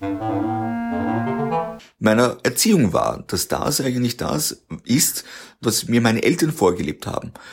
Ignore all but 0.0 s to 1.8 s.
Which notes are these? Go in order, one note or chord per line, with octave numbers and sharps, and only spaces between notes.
G2 A3
A2
G2
A2 A#3
A#3
F2
G2
A2
A#2
C3
D3
E3 A3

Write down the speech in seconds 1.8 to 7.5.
meiner Erziehung war, dass das eigentlich das ist, was mir meine Eltern vorgelebt haben,